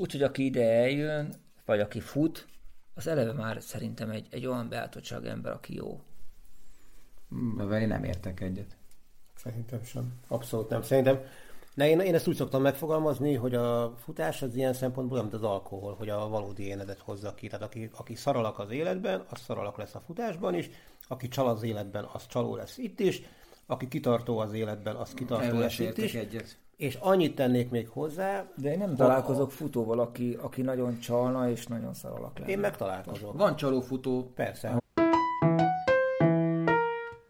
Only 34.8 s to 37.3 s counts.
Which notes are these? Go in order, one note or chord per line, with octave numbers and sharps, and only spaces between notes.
E4
B5
E3
F#5
C5
E3
A#4